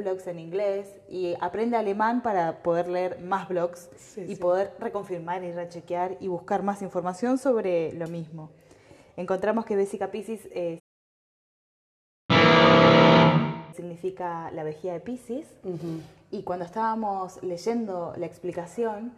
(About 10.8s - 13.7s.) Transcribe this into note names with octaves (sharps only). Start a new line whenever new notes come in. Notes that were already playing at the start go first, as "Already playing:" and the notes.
E3 A#3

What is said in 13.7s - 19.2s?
significa la vejiga de Piscis y cuando estábamos leyendo la explicación